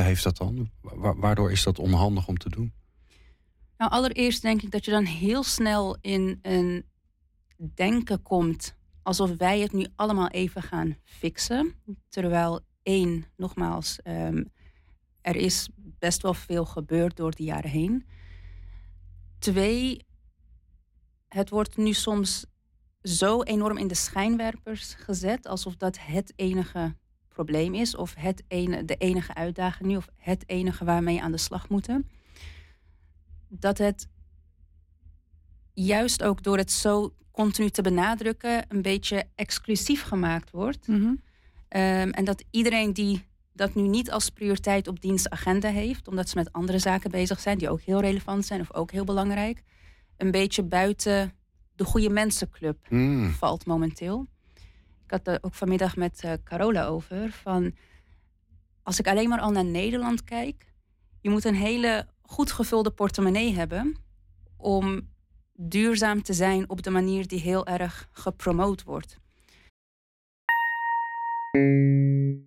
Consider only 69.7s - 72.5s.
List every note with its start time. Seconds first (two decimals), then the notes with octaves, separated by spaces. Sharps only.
70.49 A#5
71.55 C#3